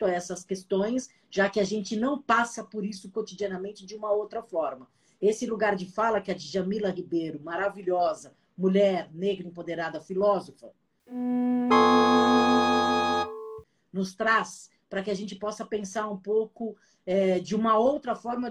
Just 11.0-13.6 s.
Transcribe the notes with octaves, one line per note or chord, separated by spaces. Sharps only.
B3
F2 A4 G#5 C6 C#6 D#6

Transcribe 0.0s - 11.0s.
a essas questões, já que a gente não passa por isso cotidianamente de uma outra forma. Esse lugar de fala que é de Jamila Ribeiro, maravilhosa, mulher, negra, empoderada, filósofa,